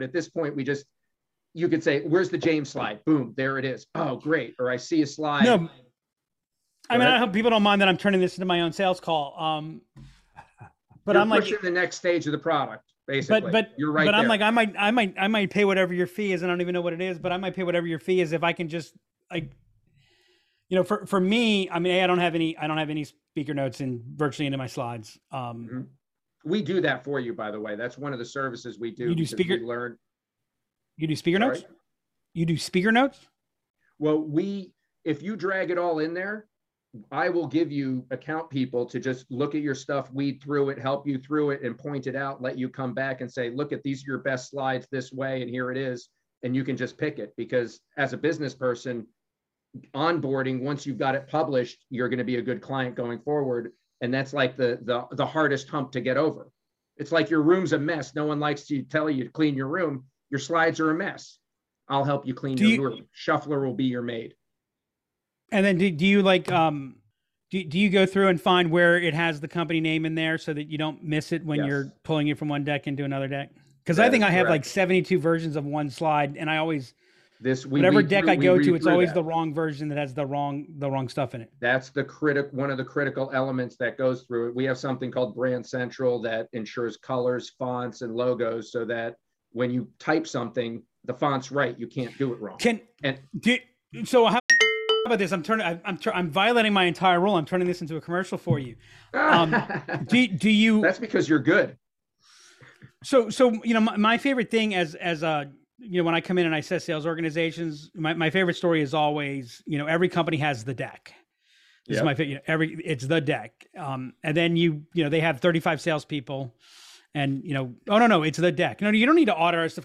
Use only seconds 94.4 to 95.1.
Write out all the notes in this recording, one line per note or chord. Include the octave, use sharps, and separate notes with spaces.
A#6
A4 C7
A4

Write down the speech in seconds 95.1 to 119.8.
about this? I'm turning. I'm tur- I'm violating my entire rule. I'm turning this into a commercial for you. Um, Do do you? That's because you're good. So, so you know, my, my favorite thing as as a you know when I come in and I say sales organizations, my, my favorite story is always you know every company has the deck. This Yep. is my favorite. You know, every it's the deck, um, and then you you know they have 35 salespeople, and you know oh no no it's the deck. No, you don't need to audit our stuff